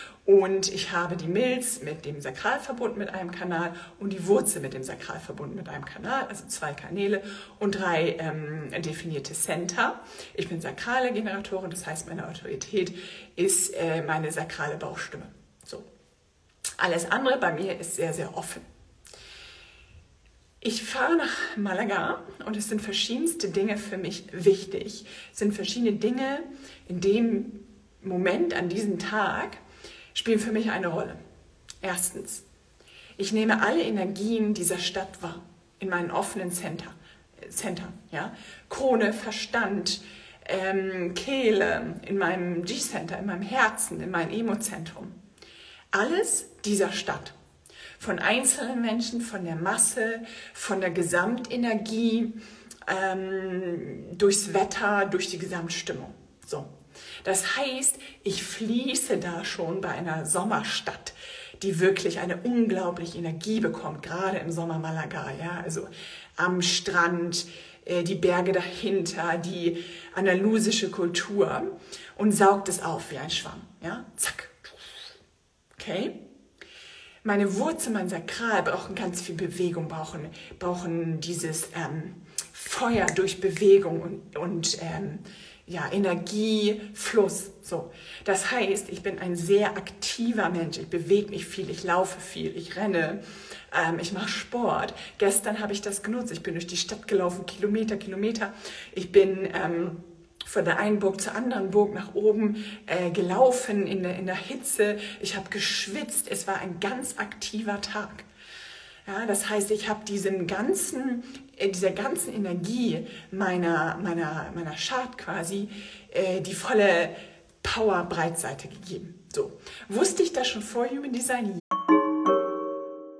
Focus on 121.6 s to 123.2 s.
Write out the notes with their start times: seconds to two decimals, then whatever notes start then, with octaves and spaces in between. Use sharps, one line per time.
121.71 C#6
121.88 D#4 G#4 C#5 C6
122.25 C#4 G4 A#4 C#5 C#6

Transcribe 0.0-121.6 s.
Und ich habe die Milz mit dem Sakralverbund mit einem Kanal und die Wurzel mit dem Sakralverbund mit einem Kanal, also zwei Kanäle und drei ähm, definierte Center. Ich bin sakrale Generatorin, das heißt, meine Autorität ist äh, meine sakrale Bauchstimme. So. Alles andere bei mir ist sehr, sehr offen. Ich fahre nach Malaga und es sind verschiedenste Dinge für mich wichtig. Es sind verschiedene Dinge in dem Moment, an diesem Tag, spielen für mich eine Rolle. Erstens, ich nehme alle Energien dieser Stadt wahr in meinen offenen Center. Center ja? Krone, Verstand, ähm, Kehle, in meinem G-Center, in meinem Herzen, in meinem Emozentrum. Alles dieser Stadt. Von einzelnen Menschen, von der Masse, von der Gesamtenergie, ähm, durchs Wetter, durch die Gesamtstimmung. So. Das heißt, ich fließe da schon bei einer Sommerstadt, die wirklich eine unglaubliche Energie bekommt, gerade im Sommer Malaga, ja, also am Strand, äh, die Berge dahinter, die andalusische Kultur und saugt es auf wie ein Schwamm, ja, zack. Okay? Meine Wurzel, mein Sakral brauchen ganz viel Bewegung, brauchen, brauchen dieses ähm, Feuer durch Bewegung und, und ähm, ja, Energie, Fluss. So. Das heißt, ich bin ein sehr aktiver Mensch. Ich bewege mich viel, ich laufe viel, ich renne, ähm, ich mache Sport. Gestern habe ich das genutzt. Ich bin durch die Stadt gelaufen, Kilometer, Kilometer. Ich bin ähm, von der einen Burg zur anderen Burg nach oben äh, gelaufen in der, in der Hitze. Ich habe geschwitzt. Es war ein ganz aktiver Tag. Ja, das heißt, ich habe diesen ganzen, dieser ganzen Energie meiner, meiner, meiner Chart quasi äh, die volle Power-Breitseite gegeben. So. Wusste ich das schon vor Human Design?